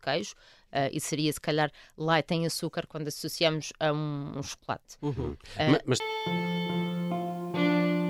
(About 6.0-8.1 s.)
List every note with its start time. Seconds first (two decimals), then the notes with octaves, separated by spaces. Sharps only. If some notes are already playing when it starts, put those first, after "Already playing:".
Already playing: A4
6.26 F3
6.69 F3
7.12 F4
7.54 F3 D4